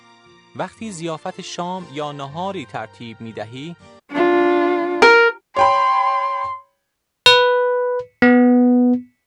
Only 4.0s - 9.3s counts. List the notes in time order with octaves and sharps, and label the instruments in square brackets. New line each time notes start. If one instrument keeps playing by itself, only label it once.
[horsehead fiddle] D4 F4
[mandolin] A#4
[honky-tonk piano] C#5 G5 B5 [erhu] C6
[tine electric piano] B4
B3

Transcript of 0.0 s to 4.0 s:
وقتی زیافت شام یا نهاری ترتیب می دهی